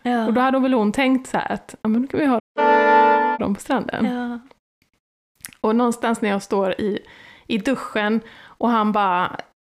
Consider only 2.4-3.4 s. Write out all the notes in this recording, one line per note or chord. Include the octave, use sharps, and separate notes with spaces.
A3 B3 D4 A#4 A5